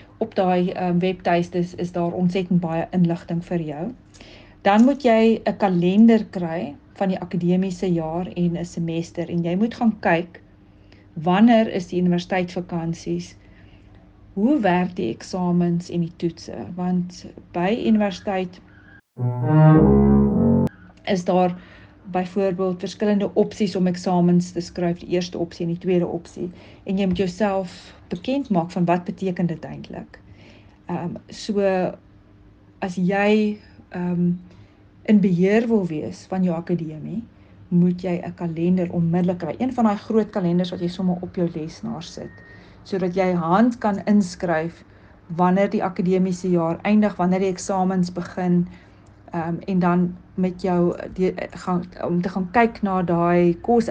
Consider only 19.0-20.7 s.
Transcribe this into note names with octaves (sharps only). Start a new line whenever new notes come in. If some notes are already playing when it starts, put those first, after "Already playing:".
B2
D#3
C#2
F#1